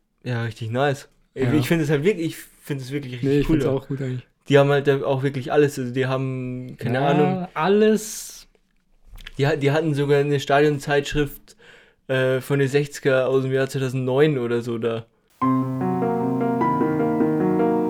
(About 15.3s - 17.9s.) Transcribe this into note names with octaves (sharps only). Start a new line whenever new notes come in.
C3 C6
C3
F#3
A#3
C3
A#3
D#3 B5
D#3
A#3
D#3
F#3
A#3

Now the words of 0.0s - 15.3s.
Ja, richtig nice. Ja. Ich finde es halt wirklich, ich finde es wirklich richtig Nee, ich cool. da. auch gut eigentlich. Die haben halt auch wirklich alles. Also die haben, keine ja, Ahnung, Alles. die, die hatten sogar eine Stadionzeitschrift äh, von den 60er aus dem Jahr 2009 oder so da.